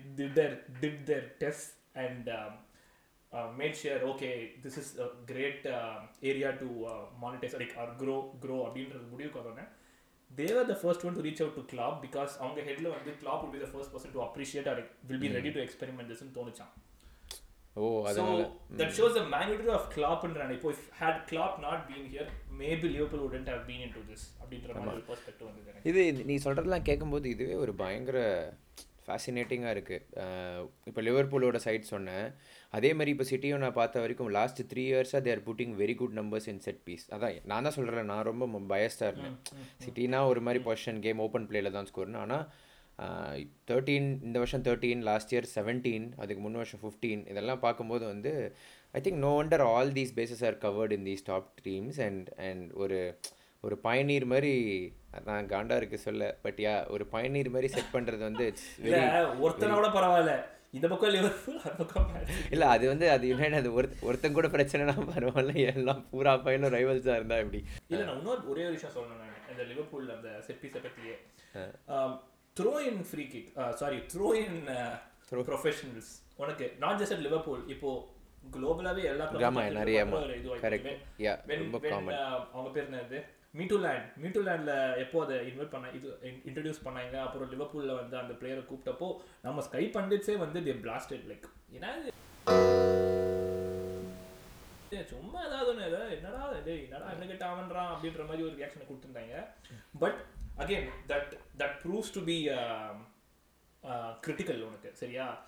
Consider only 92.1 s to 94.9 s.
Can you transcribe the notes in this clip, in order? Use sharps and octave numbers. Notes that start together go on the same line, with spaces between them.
F#2 B4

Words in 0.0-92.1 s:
did their test and made sure okay this is great area to monetize like our grow grow அப்படின்றது முடிவுக்கு வந்தோடனே they were the first one to reach out to Klopp because அவங்க ஹெட்ல வந்து Klopp be the first person to appreciate or will be ready to experiment this தோணுச்சான் ஓ அதனால. Shows the magnitude of Klopp and இப்போ if had Klopp not been here maybe Liverpool wouldn't have been into this அப்படின்ற மாதிரி perspective எனக்கு. இது நீ சொல்கிறதெல்லாம் கேட்கும்போது இதுவே ஒரு பயங்கர ஃபேசினேட்டிங்காக இருக்குது இப்போ லிவர்பூலோட சைட் சொன்னேன். அதே மாதிரி இப்போ சிட்டியும் நான் பார்த்த வரைக்கும் லாஸ்ட் த்ரீ இயர்ஸாக they're putting very good numbers in set piece அதான் நான் தான் சொல்கிறேன் நான் ரொம்ப பயஸ்டாக இருந்தேன். சிட்டினா ஒரு மாதிரி பொசிஷன் கேம் ஓப்பன் பிளேல தான் ஸ்கோர்னு ஆனால் தேர்ட்டீன் இந்த வருஷம் தேர்ட்டீன் லாஸ்ட் இயர் செவன்டீன் அதுக்கு முன் வருஷம் ஃபிஃப்டீன் இதெல்லாம் பார்க்கும்போது வந்து I think no wonder all these bases are covered in these top teams and and ஒரு ஒரு பயனீர் மாதிரி அதான் காண்டா இருக்கு சொல்ல பட் யா ஒரு பயனீர் மாதிரி செட் பண்ணுறது வந்து ஒருத்தனோட பரவாயில்ல. இந்த பக்கம். இல்லை அது வந்து அது என்னென்ன அது ஒரு ஒருத்தன் கூட பிரச்சனைனா பரவாயில்ல எல்லாம் பூரா பையனும் ரைவல்ஸாக இருந்தால் எப்படி? இல்ல நான் இன்னொரு ஒரே ஒரு விஷயம் சொல்லணும் நான் இந்த லிவர்பூல் அந்த செட் பீஸை பத்தியே. Throw in free kick sorry throw in professionals உனக்கு நாட் ஜஸ்ட் லிவர்பூல் இப்போ குளோபலாவே எல்லா நிறைய uh, அவங்க பேர் என்னது மீட்டு லேண்ட் மீட்டு லேண்ட்ல எப்போ அதை இன்வைட் பண்ண இது இன்ட்ரடியூஸ் பண்ணாங்க. அப்புறம் லிவர்பூல்ல வந்து அந்த பிளேயரை கூப்பிட்டப்போ நம்ம ஸ்கை பண்டிட்ஸே வந்து தே பிளாஸ்டட் லைக் ஏன்னா